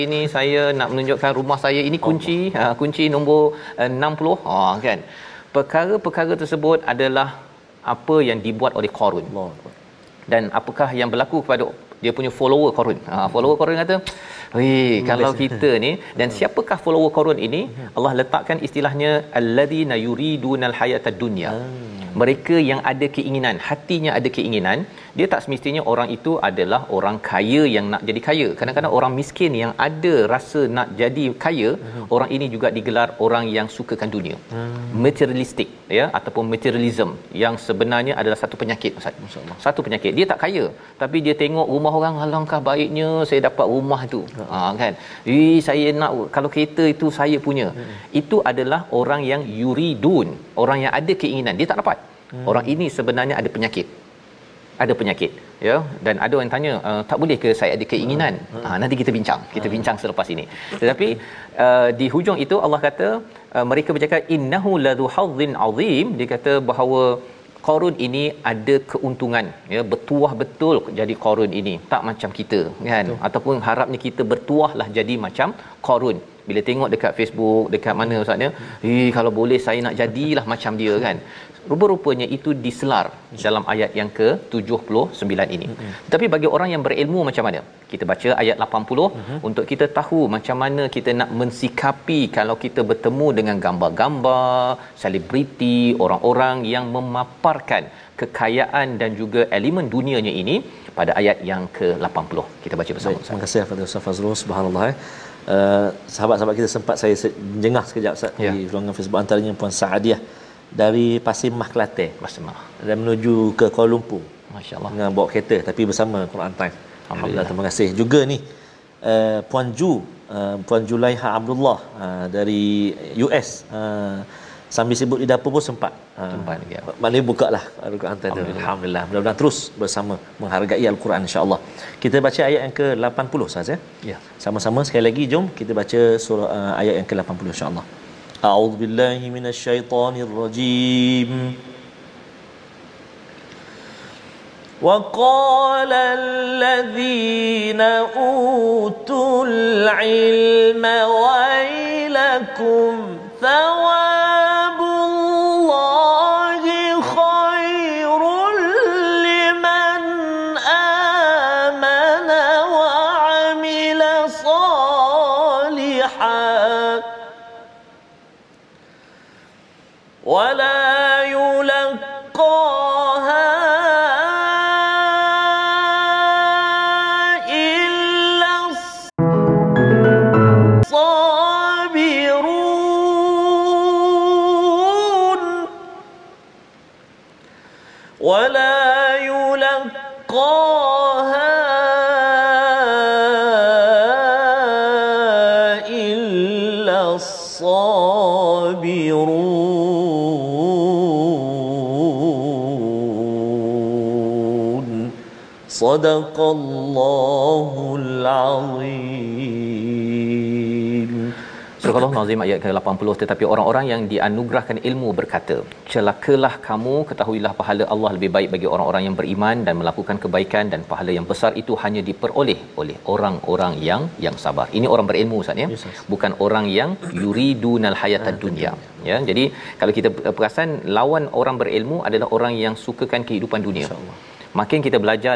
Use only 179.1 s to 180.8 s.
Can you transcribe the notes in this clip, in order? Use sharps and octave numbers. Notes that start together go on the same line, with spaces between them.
E3
G#3
E3
G#3
B2 G#6
A3
A3 F#6
A3
A2 E6
G#3
A2